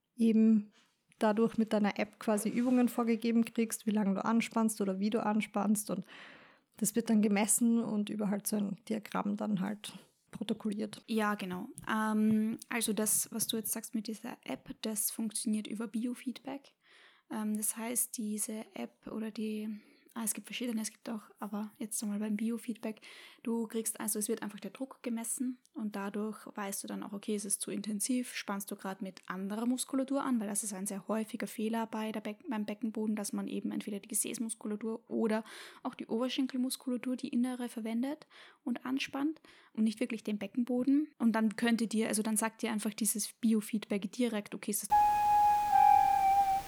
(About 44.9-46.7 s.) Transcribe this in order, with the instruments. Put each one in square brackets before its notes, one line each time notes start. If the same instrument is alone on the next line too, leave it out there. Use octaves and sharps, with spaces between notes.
[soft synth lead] G#5
[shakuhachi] G5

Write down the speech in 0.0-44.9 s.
eben dadurch mit deiner App quasi Übungen vorgegeben kriegst, wie lange du anspannst oder wie du anspannst und das wird dann gemessen und über halt so ein Diagramm dann halt protokolliert. Ja, genau. Ähm, also das, was du jetzt sagst mit dieser App, das funktioniert über Biofeedback. Ähm, das heißt, diese App oder die Ah, es gibt verschiedene, es gibt auch, aber jetzt einmal beim Biofeedback, du kriegst also, es wird einfach der Druck gemessen und dadurch weißt du dann auch, okay, ist es zu intensiv, spannst du gerade mit anderer Muskulatur an, weil das ist ein sehr häufiger Fehler bei der Be beim Beckenboden, dass man eben entweder die Gesäßmuskulatur oder auch die Oberschenkelmuskulatur, die innere verwendet und anspannt und nicht wirklich den Beckenboden. Und dann könnte dir, also dann sagt dir einfach dieses Biofeedback direkt, okay, ist das